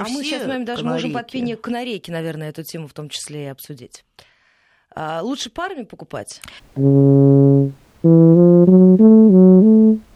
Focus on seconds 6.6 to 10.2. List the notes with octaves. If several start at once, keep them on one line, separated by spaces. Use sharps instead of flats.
C#3
E3
F3
F#3
A3
F#3
A3